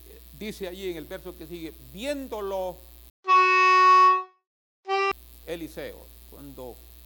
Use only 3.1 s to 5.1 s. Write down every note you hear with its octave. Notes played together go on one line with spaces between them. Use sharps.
F#4
G4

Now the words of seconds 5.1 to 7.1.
Eliseo, cuando